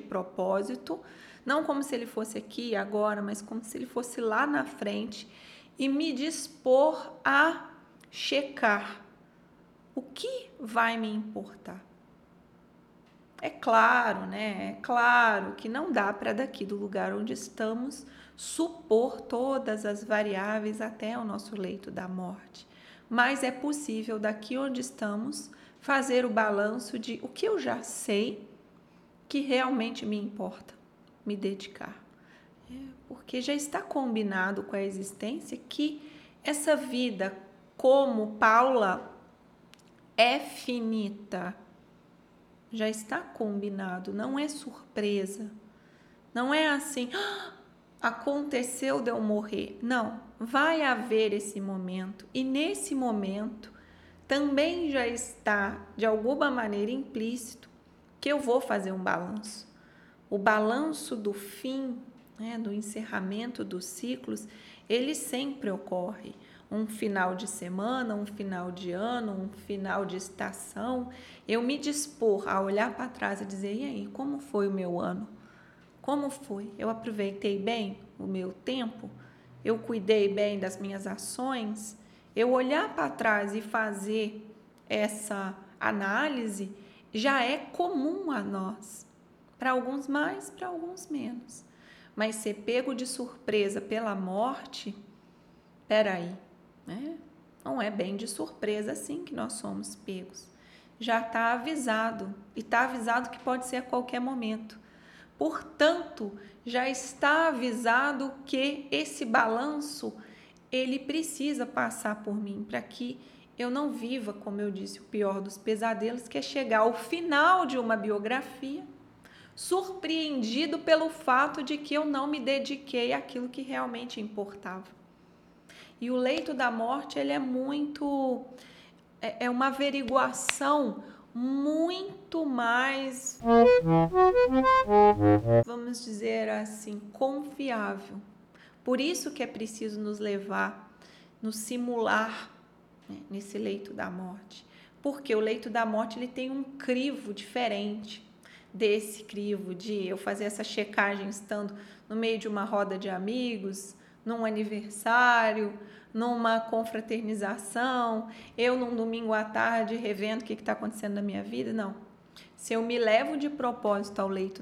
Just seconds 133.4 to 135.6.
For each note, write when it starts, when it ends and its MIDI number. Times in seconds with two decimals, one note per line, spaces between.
133.44 133.62 58
133.63 133.77 71
133.81 134.04 52
134.13 134.29 66
134.33 134.44 71
134.48 134.59 60
134.63 134.81 72
134.86 135.10 56
135.14 135.35 44
135.41 135.59 46